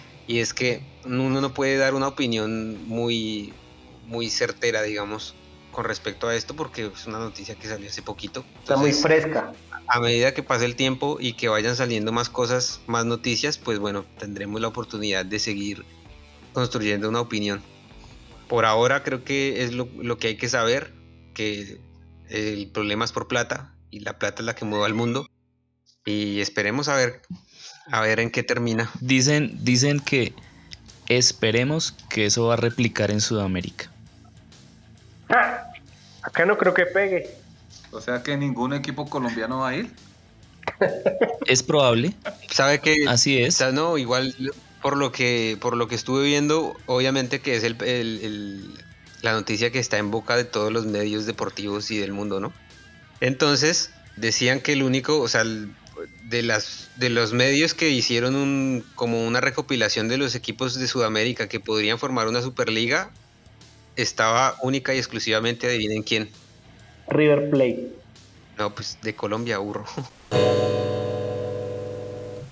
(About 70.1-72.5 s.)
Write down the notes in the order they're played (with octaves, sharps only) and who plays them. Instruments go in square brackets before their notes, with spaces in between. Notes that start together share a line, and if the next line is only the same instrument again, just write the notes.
[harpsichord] G#2 B2 D3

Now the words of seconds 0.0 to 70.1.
Y es que uno no puede dar una opinión muy, muy certera, digamos, con respecto a esto, porque es una noticia que salió hace poquito. Está muy fresca. a medida que pase el tiempo y que vayan saliendo más cosas, más noticias, pues bueno, tendremos la oportunidad de seguir construyendo una opinión. Por ahora creo que es lo, lo que hay que saber, que el problema es por plata y la plata es la que mueve al mundo. Y esperemos a ver, a ver en qué termina. Dicen, dicen que esperemos que eso va a replicar en Sudamérica. ¡Ah! Acá no creo que pegue. O sea que ningún equipo colombiano va a ir. Es probable, Sabe que así O es. sea, no, igual por lo que por lo que estuve viendo, obviamente que es el, el- el- la noticia que está en boca de todos los medios deportivos y del mundo, ¿no? Entonces, decían que el único, o sea, el- de las de los medios que hicieron un como una recopilación de los equipos de Sudamérica que podrían formar una Superliga estaba única y exclusivamente adivinen quién. River Plate. No, pues de Colombia, burro.